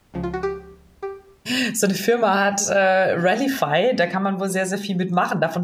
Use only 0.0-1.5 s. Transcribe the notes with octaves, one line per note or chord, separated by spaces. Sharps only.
C#2 C#3 F3
F4
F#4
G4
G4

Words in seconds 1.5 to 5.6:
so eine Firma hat, äh, Rallyfy, da kann man wohl sehr, sehr viel mitmachen, davon